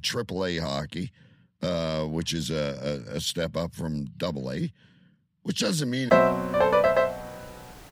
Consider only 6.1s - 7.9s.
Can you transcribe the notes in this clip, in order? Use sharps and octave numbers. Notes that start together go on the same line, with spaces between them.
B2 F#3 C4 C5 E5
D5
A4 C5
B4 D5
C5 E5
C5 E5